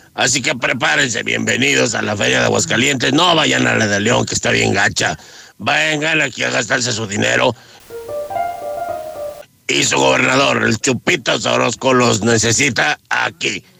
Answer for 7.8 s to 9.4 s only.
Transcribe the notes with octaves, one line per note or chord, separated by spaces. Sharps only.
A#4
D5
G5
F5
D5
F5
D#5
D5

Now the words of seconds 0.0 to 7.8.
Así que prepárense, bienvenidos a la feria de Aguascalientes. No vayan a la de León, que está bien gacha. Vengan aquí a gastarse su dinero